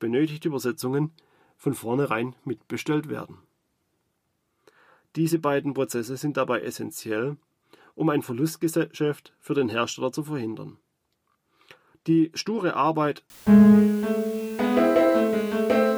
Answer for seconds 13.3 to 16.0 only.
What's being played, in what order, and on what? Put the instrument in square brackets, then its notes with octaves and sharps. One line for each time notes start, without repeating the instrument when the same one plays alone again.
[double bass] G#3 [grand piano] A3
[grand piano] G#3
A3
G#3 B3
C4 E4
C4 E4
A3
G#3
A3
A3 C4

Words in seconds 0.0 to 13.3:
benötigte Übersetzungen von vornherein mitbestellt werden. Diese beiden Prozesse sind dabei essentiell, um ein Verlustgeschäft für den Hersteller zu verhindern. Die sture Arbeit